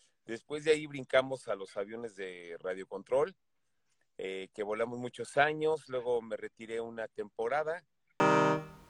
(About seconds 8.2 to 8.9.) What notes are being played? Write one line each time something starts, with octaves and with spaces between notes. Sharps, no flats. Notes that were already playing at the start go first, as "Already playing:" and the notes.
Already playing: C3 D#3 G3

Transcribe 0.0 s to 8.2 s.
Después de ahí brincamos a los aviones de radiocontrol, eh, que volamos muchos años, luego me retiré una temporada